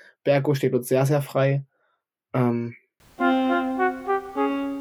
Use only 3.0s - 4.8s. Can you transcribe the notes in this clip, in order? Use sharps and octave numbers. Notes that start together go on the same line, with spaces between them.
C4 F4
F4
F#4
G4
C#4 G#4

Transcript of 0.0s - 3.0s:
Bergo steht dort sehr, sehr frei. Ähm,